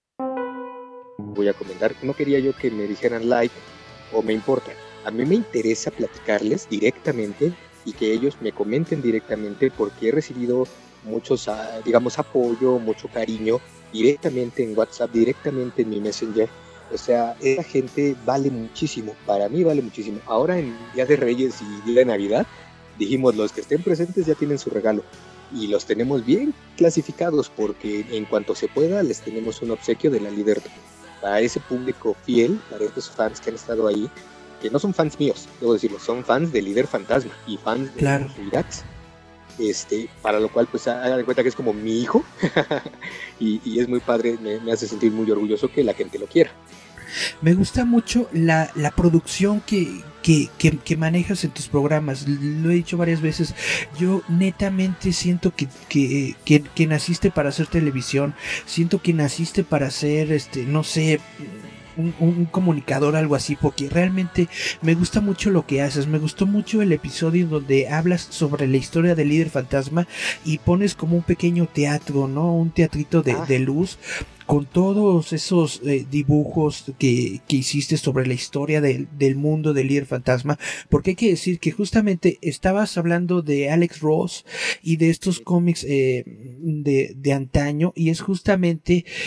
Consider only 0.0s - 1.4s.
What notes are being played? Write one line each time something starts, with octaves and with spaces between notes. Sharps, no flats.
C4
B4
G#2